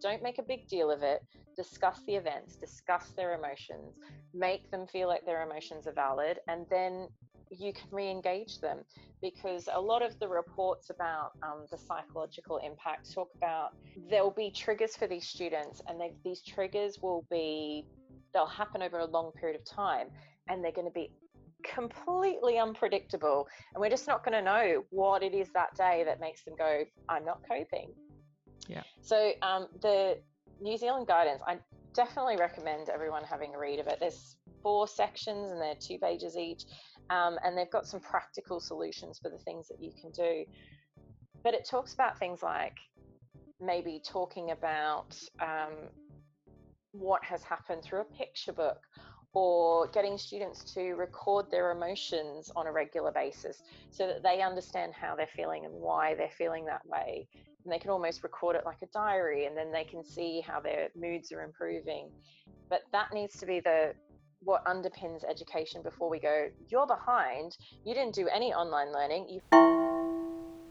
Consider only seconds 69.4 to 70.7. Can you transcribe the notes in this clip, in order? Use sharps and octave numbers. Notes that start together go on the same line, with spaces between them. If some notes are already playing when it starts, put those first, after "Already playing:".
E4 B4 E5 G5 C6 C#6